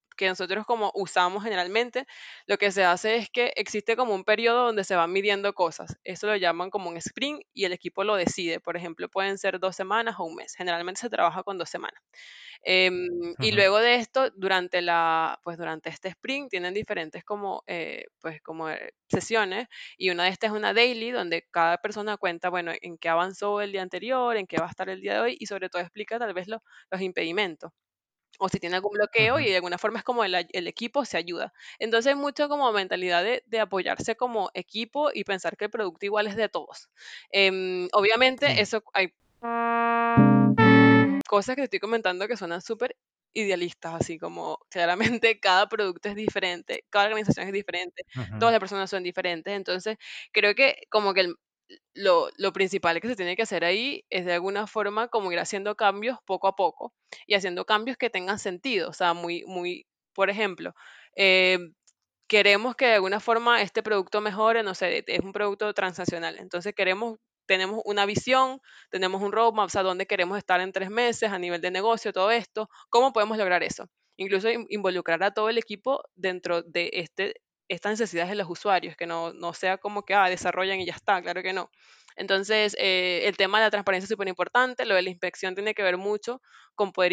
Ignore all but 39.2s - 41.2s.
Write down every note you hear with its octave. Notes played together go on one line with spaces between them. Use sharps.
A#3
C3 G#3 D4
A#2 G3 C#4 A4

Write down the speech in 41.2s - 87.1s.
cosas que estoy comentando que suenan súper idealistas, así como claramente cada producto es diferente, cada organización es diferente, todas las personas son diferentes, entonces creo que como que lo, lo, principal que se tiene que hacer ahí es de alguna forma como ir haciendo cambios poco a poco y haciendo cambios que tengan sentido, o sea, muy, muy por ejemplo, eh, queremos que de alguna forma este producto mejore, no sé, es un producto transaccional, entonces queremos, tenemos una visión, tenemos un roadmap, o sea, dónde queremos estar en tres meses a nivel de negocio, todo esto, ¿cómo podemos lograr eso? Incluso involucrar a todo el equipo dentro de este, estas necesidades de los usuarios, que no, no sea como que ah, desarrollan y ya está, claro que no. Entonces, eh, el tema de la transparencia es súper importante, lo de la inspección tiene que ver mucho con poder